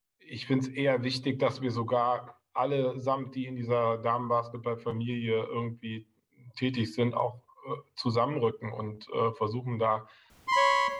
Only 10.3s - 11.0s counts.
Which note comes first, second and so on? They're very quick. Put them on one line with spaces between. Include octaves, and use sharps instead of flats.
C6 B5 C#5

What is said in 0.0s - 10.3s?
ich finde es eher wichtig, dass wir sogar allesamt, die in dieser Damenbasketballfamilie irgendwie tätig sind, auch äh, zusammenrücken und äh, versuchen da